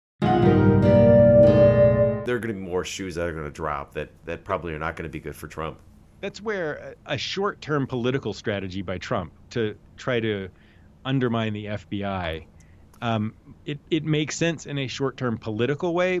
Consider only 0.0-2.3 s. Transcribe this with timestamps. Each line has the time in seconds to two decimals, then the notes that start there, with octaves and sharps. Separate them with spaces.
0.22 C2 B2 D#3 G#3 F4 F#5
0.42 F#1 B1 G#2 B2 G3 D#4 G4 A#4
0.82 A#3 B3 G4 D5
1.43 A2 G#3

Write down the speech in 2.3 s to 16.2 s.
there are going to be more shoes that are going to drop that that probably are not going to be good for Trump. That's where a short-term political strategy by Trump to try to undermine the FBI, um, it it makes sense in a short-term political way,